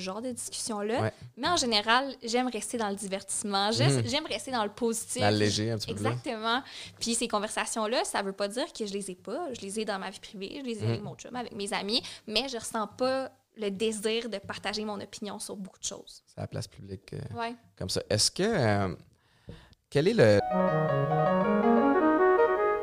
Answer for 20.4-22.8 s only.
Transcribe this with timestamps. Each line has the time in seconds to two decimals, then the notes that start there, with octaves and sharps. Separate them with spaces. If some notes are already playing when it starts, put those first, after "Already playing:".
Already playing: D#5 F#5
20.51 F#3 D#5
20.59 C#5
20.67 D#3 D#5
20.89 C#3 C#5
21.07 D#3 F#5
21.19 D#5
21.26 F#3 C#5
21.41 C#5
21.44 G#3 A#4
21.63 A#3 G#4
21.77 C#5
21.82 C#4 A#4
21.95 F#4
22.00 D#4 D#5
22.19 F#4
22.38 A#4 D#5
22.48 F#4
22.57 G#4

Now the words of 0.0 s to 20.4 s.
genre de discussion-là. Ouais. Mais en général, j'aime rester dans le divertissement. J'aime Mhm. rester dans le positif. Dans le léger, un petit peu. Exactement. Puis ces conversations-là, ça veut pas dire que je les ai pas. Je les ai dans ma vie privée, je les ai Mhm. avec mon chum, avec mes amis, mais je ressens pas le désir de partager mon opinion sur beaucoup de choses. C'est la place publique euh, Ouais. comme ça. Est-ce que. euh, quel est le.